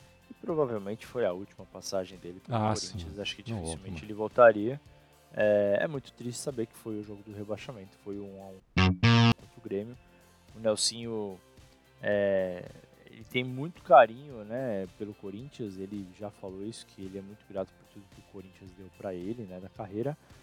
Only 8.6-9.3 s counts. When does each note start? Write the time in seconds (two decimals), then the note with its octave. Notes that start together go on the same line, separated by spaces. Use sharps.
8.78 F#2
9.04 A#2